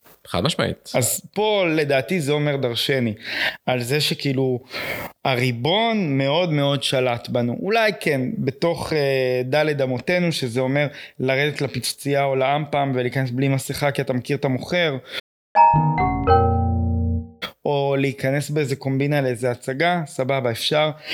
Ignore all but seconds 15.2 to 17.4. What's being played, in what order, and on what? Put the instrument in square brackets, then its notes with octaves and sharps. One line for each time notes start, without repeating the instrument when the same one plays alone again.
[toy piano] D#5 G#5 A#5
[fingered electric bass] D3 D#3 B3
[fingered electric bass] E1 A2 C#3 [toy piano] G4 F#5
[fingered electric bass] F2 A#2 [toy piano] A#4 C#5 G5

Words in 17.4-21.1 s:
או להיכנס באיזה קומבינה לאיזה הצגה, סבבה, אפשר,